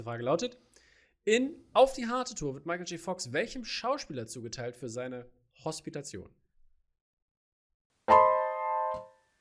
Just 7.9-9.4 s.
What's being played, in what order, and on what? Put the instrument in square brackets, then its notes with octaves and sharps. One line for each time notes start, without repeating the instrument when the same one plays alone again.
[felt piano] C5 D#5 A5 B5 C6